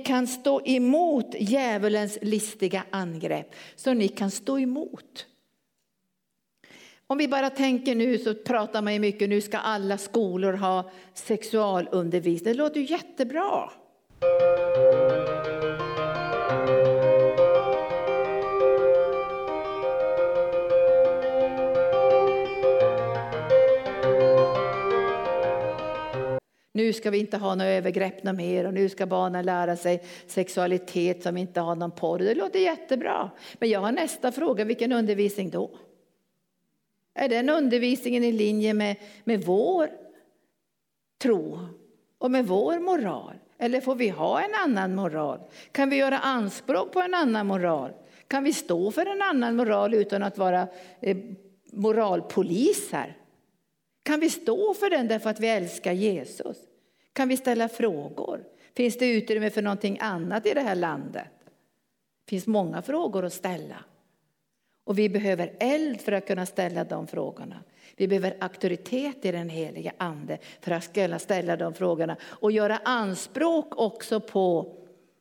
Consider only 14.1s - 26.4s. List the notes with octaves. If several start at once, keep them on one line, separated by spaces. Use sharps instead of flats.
F3
F3
F3
C3
D#3
D#3
D#3
D#3
D#3
F4
D#3
F4
G3
C3
C3
C3
D#4
D#4
F3
G4
D#4
F3
G4
D#4
G4
F3
F3
G4
G4
G4
D#4
G4
F3
D#4
F3
F3
F3
F3
C4
F3
C4
F3
F3
F3
G4
G4
G4
G4
F3
A#2
A#3
A#2
D#3
C4
C4
G3
C3
F4
F4
G3
G4
A#3
D#4
F3
A#2
D#4
D#4
D#4
C3